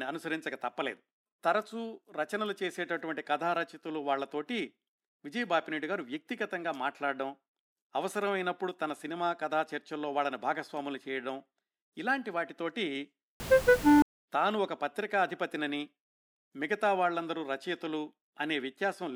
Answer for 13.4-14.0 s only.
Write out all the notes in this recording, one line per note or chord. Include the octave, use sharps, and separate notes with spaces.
C5
B4
D4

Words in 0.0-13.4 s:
అనుసరించక తప్పలేదు. తరచూ రచనలు చేసేటటువంటి కథా వాళ్ళతోటి విజయ్ విజయబాపినీడు గారు వ్యక్తిగతంగా మాట్లాడడం అవసరమైనప్పుడు తన సినిమా కథా చర్చల్లో వాళ్ళని భాగస్వాములు చేయడం ఇలాంటి వాటితోటి